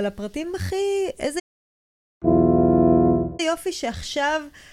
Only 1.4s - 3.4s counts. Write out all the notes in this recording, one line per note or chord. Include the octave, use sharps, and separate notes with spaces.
B1 E2 E4 F4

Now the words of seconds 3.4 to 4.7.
יופי שעכשיו...